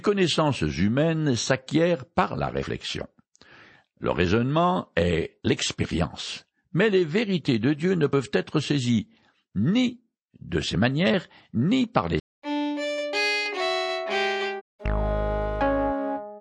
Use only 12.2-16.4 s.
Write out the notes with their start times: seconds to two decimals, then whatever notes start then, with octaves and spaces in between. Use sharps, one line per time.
12.44 D4
12.79 D5
13.13 G#4
13.55 F#4 E5
14.07 G#3 G4
14.85 G#1 G#3
15.61 C#4 G#5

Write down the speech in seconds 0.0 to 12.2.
connaissances humaines s'acquièrent par la réflexion. Le raisonnement est l'expérience. Mais les vérités de Dieu ne peuvent être saisies ni de ces manières, ni par les